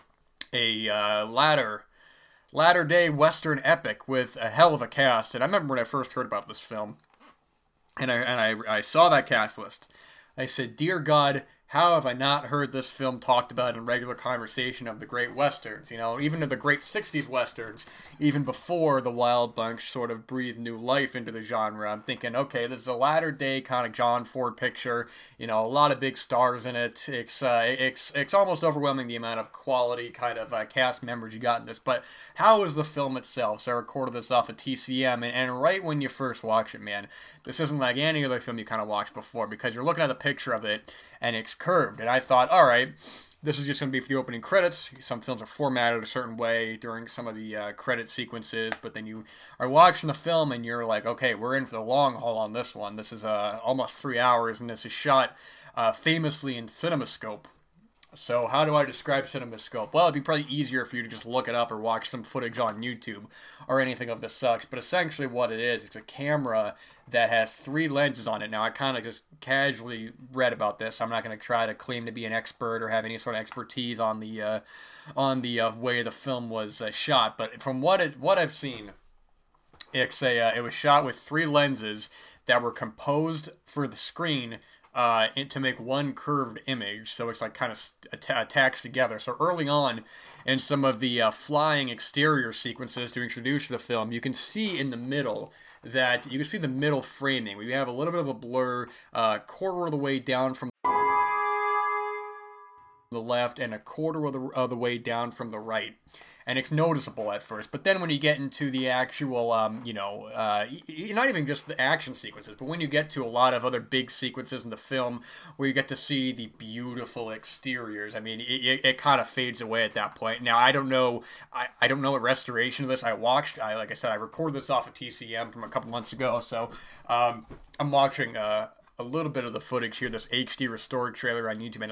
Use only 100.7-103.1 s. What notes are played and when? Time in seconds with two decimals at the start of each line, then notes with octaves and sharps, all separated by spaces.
100.85 G#4 B5 D6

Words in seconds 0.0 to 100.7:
A uh, latter latter day Western epic with a hell of a cast. And I remember when I first heard about this film, and I and I, I saw that cast list. I said, "Dear God, how have I not heard this film talked about in regular conversation of the great westerns? You know, even of the great '60s westerns, even before the Wild Bunch sort of breathed new life into the genre. I'm thinking, okay, this is a latter day kind of John Ford picture. You know, a lot of big stars in it. It's uh, it's it's almost overwhelming the amount of quality kind of uh, cast members you got in this. But how is the film itself? So I recorded this off of TCM, and, and right when you first watch it, man, this isn't like any other film you kind of watched before because you're looking at the picture of it and it's curved. And I thought, all right, this is just going to be for the opening credits. Some films are formatted a certain way during some of the uh, credit sequences, but then you are watching the film and you're like, okay, we're in for the long haul on this one. This is uh, almost three hours, and this is shot uh, famously in CinemaScope, so, how do I describe CinemaScope? Well, it'd be probably easier for you to just look it up or watch some footage on YouTube or anything of the such. But essentially, what it is, it's a camera that has three lenses on it. Now, I kind of just casually read about this. I'm not going to try to claim to be an expert or have any sort of expertise on the uh, on the uh, way the film was uh, shot. But from what it what I've seen, it's a uh, it was shot with three lenses that were composed for the screen uh, to make one curved image. So it's like kind of attached together. So early on in some of the uh, flying exterior sequences to introduce the film, you can see in the middle that you can see the middle framing. We have a little bit of a blur, uh, quarter of the way down from